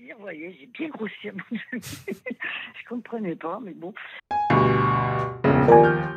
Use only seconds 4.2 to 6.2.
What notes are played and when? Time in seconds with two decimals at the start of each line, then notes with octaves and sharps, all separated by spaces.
4.31 G#5
4.50 D2 G2 B2
5.44 E1 A#1 C#3
5.68 D#2 F3 A#4 D5 G#5
5.83 F6 G6